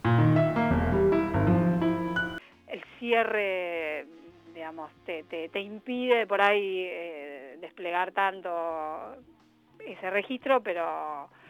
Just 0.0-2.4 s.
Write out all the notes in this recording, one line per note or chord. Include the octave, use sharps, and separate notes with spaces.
A#2
D#3
E5
A#3
E1
G3
E4
G#1
F3
E4
F#6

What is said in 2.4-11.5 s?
el, cierre, digamos, te, te, impide por ahí eh, desplegar tanto ese registro, pero,